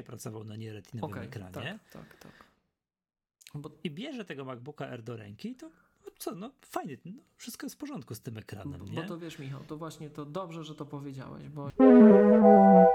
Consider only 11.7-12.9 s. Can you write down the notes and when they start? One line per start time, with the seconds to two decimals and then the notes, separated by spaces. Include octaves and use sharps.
11.79 C4 G#4 B4 D#5
11.90 B3
12.00 A3
12.11 G3
12.20 G#3
12.31 A3
12.41 G#3 B4 E5 G5
12.56 G3
12.73 F#3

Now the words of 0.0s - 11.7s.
pracował na nieretinowym okay, ekranie. Tak, tak, tak. Bo... I bierze tego MacBooka R do ręki, to co, no fajnie, no, wszystko jest w porządku z tym ekranem, nie? Bo to wiesz, Michał, to właśnie to dobrze, że to powiedziałeś, bo no.